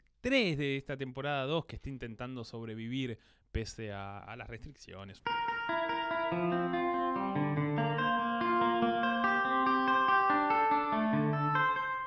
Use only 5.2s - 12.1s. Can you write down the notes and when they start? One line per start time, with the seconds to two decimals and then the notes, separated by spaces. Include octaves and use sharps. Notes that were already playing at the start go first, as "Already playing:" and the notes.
5.27 A#4
5.48 A#4
5.69 E4
5.89 A#4
6.11 E4
6.32 F3
6.52 C4
6.73 F4
6.94 C4
7.16 G3
7.36 D3
7.57 D3
7.78 A#3
7.98 C5
8.19 A#3
8.41 F4
8.61 A#3
8.82 A#3
9.03 C5
9.24 G4
9.45 C4
9.66 G4
9.88 C5
10.08 G4
10.30 D4
10.50 A4
10.71 D4
10.92 A3
11.13 D3
11.33 A4
11.55 C5
11.76 C5